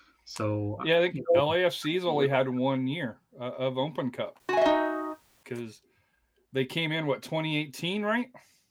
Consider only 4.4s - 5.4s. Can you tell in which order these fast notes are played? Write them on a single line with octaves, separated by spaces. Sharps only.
F#4 G#5 E5 D#5 D#4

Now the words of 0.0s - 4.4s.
So Yeah, I think you know, LAFC's only had one year uh, of Open Cup